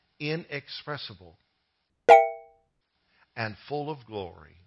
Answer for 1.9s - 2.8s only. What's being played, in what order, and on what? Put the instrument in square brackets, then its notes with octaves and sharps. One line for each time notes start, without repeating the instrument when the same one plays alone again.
[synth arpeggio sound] A#4 E5 G5 C#7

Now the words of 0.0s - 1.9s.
inexpressible